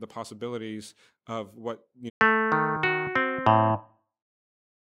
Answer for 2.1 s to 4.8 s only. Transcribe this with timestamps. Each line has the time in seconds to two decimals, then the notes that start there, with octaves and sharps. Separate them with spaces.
2.21 A3
2.52 D#3
2.83 F#4
3.15 C4
3.46 A2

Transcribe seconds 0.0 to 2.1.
the possibilities of what you